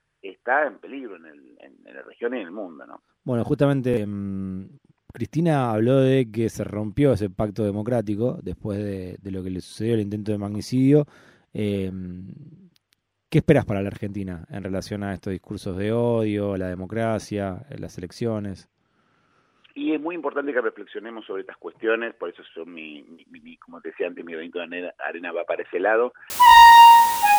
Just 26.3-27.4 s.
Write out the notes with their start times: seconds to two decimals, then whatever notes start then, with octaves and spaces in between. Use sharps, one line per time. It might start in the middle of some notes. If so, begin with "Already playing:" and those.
26.40 B5
26.46 A#5
27.23 G#5